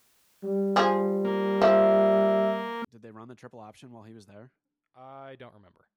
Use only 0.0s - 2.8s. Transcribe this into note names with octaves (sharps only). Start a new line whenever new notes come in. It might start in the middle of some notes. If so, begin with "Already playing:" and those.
G3
F3 G#4
A#3
F3 E5 E6